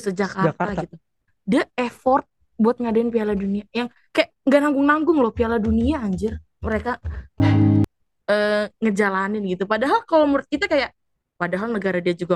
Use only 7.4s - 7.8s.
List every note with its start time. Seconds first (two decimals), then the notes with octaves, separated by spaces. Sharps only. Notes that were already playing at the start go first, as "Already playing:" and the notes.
Already playing: G#2 D#3 C#4
7.53 G#3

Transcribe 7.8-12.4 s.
eh, ngejalanin gitu. Padahal kalau menurut kita kayak padahal negara dia juga